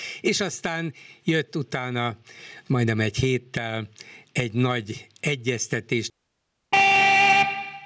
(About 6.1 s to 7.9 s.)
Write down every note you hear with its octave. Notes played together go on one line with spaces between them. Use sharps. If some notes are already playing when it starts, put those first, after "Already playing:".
D2 G4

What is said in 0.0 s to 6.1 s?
és aztán jött utána majdnem egy héttel egy nagy egyeztetés